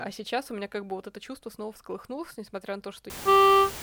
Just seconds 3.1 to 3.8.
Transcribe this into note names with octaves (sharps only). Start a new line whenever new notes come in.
G4